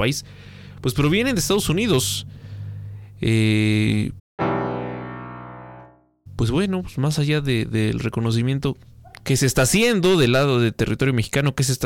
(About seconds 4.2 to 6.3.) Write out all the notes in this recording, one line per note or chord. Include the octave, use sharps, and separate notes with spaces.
B1 E3 G3